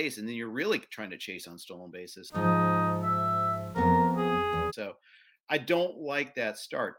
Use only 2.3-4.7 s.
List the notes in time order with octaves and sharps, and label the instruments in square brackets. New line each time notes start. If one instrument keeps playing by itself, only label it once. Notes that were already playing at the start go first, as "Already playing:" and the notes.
[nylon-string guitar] G#2 F3 [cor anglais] D#4
[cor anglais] E5
[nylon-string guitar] F2 B3 [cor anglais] A#4
[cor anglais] G#4
[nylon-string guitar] E2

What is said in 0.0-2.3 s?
ace, and then you're really trying to chase on stolen bases.